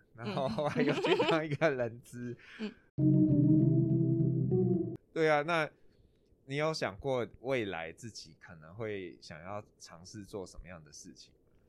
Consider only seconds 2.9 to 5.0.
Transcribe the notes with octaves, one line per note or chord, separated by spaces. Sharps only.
C#3 F#3 D#4
D#4
C3 D#3 G3 D4
D#4
C3 D#3 G3 E4
C3 E3 G3
C3 E3 G3
B2 F#3 F#4
F4
E4